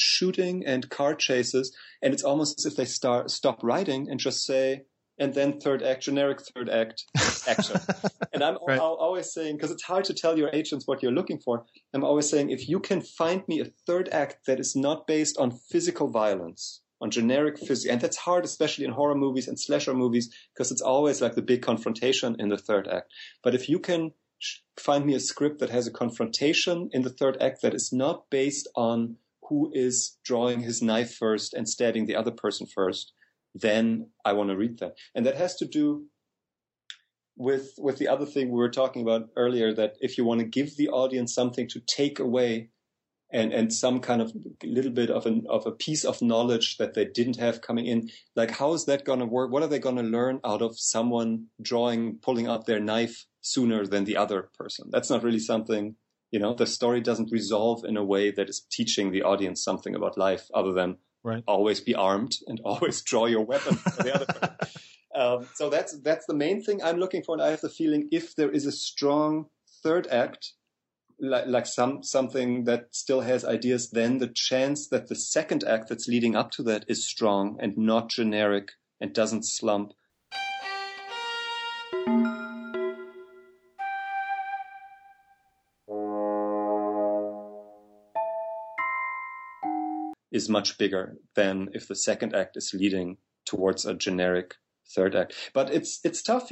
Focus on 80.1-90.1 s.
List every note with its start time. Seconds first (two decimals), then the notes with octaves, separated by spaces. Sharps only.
80.32 G5
80.62 G4
81.09 A#4
81.93 F#4
82.07 A#3
82.25 F6
82.74 F#4
83.79 G5
85.90 G#2 G#3
88.15 E5 A5
88.78 B5 C6 E6 A#6 C7
89.63 D#4 F#5 G5